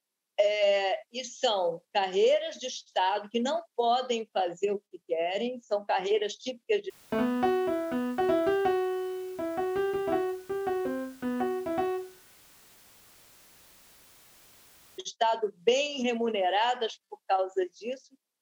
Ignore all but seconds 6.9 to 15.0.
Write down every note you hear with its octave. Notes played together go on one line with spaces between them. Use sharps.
A3
B3
F#4
E4
B3
F#4
E4
G4
F#4
E4
F#4
G4
G4
E4
F#4
G4
F#4
C4
B3
F#4
E4
F#4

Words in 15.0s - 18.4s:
Estado bem remuneradas por causa disso